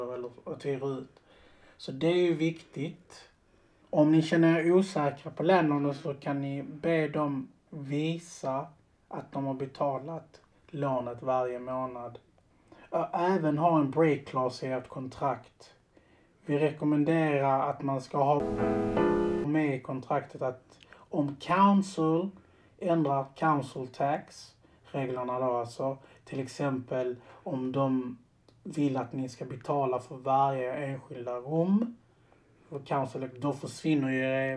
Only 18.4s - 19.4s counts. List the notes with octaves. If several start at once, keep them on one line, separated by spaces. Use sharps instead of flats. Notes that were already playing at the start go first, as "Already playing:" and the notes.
Already playing: A2 G#3 B3 E4
A2 G#3 B3 E4
F3 G#3 D4 F4 B4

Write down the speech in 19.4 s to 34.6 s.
med i kontraktet att om council ändrar council tax, reglerna då alltså, till exempel om de vill att ni ska betala för varje enskilda rum för council, då försvinner ju